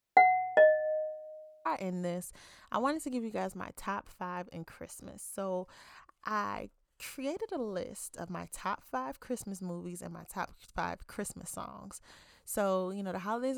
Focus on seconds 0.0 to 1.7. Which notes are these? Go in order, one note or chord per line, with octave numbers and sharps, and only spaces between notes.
F#5
D#5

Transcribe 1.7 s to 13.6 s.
I end this, I wanted to give you guys my top five in Christmas. So, I created a list of my top five Christmas movies and my top five Christmas songs. So, you know, the holidays